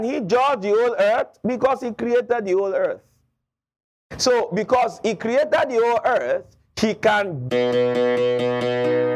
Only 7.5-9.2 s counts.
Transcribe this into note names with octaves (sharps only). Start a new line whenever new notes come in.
B2
B2
B2
B2
B2
B2
D#4